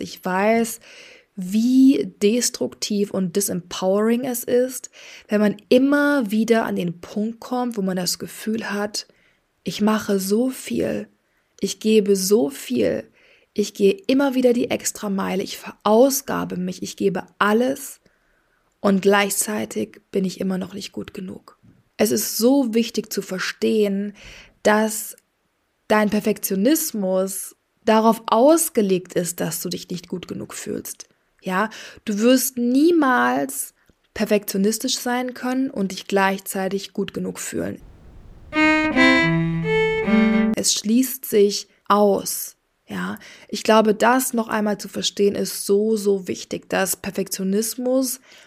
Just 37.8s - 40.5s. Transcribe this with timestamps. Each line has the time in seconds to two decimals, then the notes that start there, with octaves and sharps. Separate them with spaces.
38.54 D#4
38.93 C4 E4
39.22 E3
39.65 A4
40.03 G3 A3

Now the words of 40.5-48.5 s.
Es schließt sich aus. Ja, ich glaube, das noch einmal zu verstehen ist so, so wichtig, dass Perfektionismus